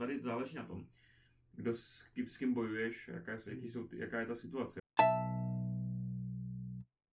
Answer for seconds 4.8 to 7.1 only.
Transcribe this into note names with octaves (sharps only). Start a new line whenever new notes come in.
B1 E5 A5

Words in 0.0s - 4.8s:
Tady záleží na tom, kdo s, kým, s kým bojuješ, jaká, je- jaký jsou, jaká je ta situace.